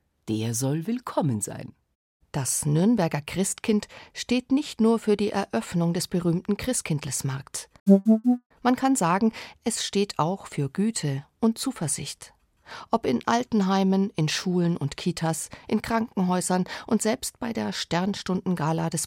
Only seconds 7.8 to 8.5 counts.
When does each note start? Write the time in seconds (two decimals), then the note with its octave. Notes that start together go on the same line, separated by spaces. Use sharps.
7.87 G3
8.06 A3
8.25 B3